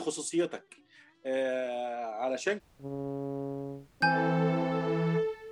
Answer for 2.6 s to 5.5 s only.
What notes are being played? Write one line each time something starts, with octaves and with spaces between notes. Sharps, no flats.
C#3
E3 C4 A4 G#5 G6